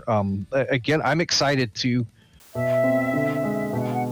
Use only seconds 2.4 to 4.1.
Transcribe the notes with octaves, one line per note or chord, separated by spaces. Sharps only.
B2 E5
C4
D3
G#3
B2 G5
F#5
F5
F#5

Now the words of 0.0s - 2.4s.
Um, again, I'm excited to